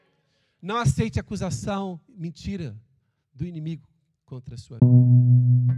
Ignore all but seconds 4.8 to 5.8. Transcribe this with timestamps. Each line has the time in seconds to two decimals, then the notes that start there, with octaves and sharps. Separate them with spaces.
4.82 B2